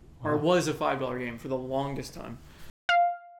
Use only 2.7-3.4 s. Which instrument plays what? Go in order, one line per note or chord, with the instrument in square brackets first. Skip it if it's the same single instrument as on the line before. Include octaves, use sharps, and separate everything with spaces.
[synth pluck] F5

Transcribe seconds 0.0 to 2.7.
or Wow. was a five dollar game for the longest time.